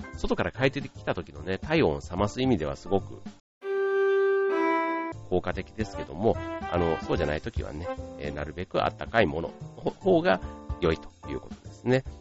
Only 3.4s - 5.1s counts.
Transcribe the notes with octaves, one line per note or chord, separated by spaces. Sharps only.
G4
E4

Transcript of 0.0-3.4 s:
外から帰ってきた時のね、体温を冷ます意味ではすごく